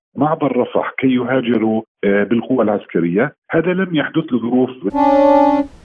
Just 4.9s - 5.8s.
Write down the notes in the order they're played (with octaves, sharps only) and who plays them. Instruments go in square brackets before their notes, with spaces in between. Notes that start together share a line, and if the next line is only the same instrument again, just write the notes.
[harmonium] C#4 D4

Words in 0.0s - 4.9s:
معبر رفح كي يهاجروا آه، بالقوة العسكرية. هذا لم يحدث لظروف